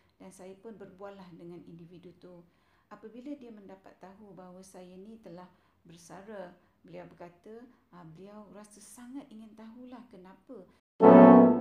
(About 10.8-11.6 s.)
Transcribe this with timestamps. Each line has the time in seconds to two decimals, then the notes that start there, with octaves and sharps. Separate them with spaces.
11.01 A#1 F#3 A3 B3 C#4 A4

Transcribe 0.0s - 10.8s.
dan saya pun berbualah dengan individu tu. Apabila dia mendapat tahu bahawa saya ni telah bersara beliau berkata beliau rasa sangat ingin tahulah kenapa